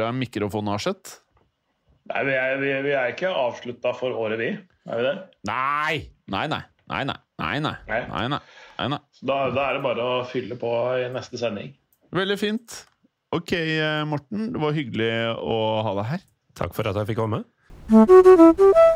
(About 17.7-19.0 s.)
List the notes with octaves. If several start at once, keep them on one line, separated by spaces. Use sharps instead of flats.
A3
F#4
F#4
E4
G4
E5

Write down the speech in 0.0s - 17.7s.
av mikrofonen, Arseth? Nei, vi er, vi, vi er ikke avslutta for året, vi. Er vi det? Nei! Nei, nei. Nei, nei. Nei, nei. Nei. nei, nei. nei, nei. Da, da er det bare å fylle på i neste sending. Veldig fint. Ok, eh, Morten. Det var hyggelig å ha deg her. Takk for at jeg fikk komme.